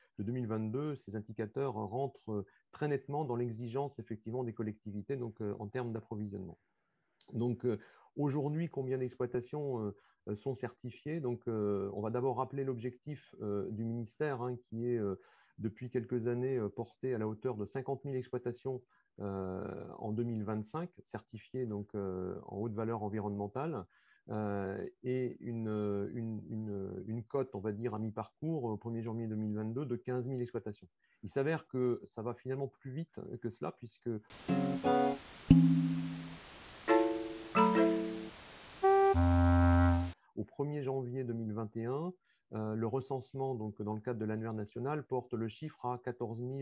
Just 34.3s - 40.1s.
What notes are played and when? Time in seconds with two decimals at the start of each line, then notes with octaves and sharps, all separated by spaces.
34.48 C#3 F#3 C4
34.84 C#3 B3 F5 G#5
35.50 E3 C4 C#4
36.88 E4 F4 A4 C#5 F5 A5
37.55 F#3 A3 A4 A#5 B5
37.75 E4 A4 C5 E5
38.83 G4
39.14 F2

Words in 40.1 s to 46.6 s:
au 1er janvier 2021, le recensement, donc, dans le cadre de l'annuaire national, porte le chiffre à 14